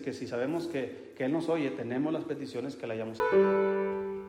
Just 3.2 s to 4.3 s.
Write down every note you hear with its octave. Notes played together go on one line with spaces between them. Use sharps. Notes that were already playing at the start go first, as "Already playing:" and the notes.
Already playing: A4 B4
G3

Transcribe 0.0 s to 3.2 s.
que si sabemos que, que Él nos oye, tenemos las peticiones que le hayamos